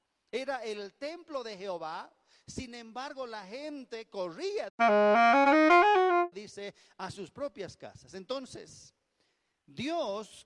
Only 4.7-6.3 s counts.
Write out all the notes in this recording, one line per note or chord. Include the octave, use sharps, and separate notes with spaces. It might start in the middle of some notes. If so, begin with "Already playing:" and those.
A#3
G#3
A#3
C#4
C#4
D#4
F4
G#4
F#4
F4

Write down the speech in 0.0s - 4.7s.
Era el templo de Jehová, sin embargo la gente corría,